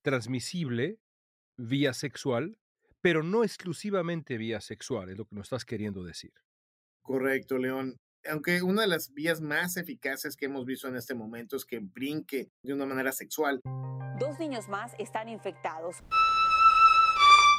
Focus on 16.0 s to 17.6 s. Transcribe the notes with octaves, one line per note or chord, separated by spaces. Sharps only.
E6
D6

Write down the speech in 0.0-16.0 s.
transmisible vía sexual, pero no exclusivamente vía sexual, es lo que nos estás queriendo decir. Correcto, León. Aunque una de las vías más eficaces que hemos visto en este momento es que brinque de una manera sexual. Dos niños más están infectados.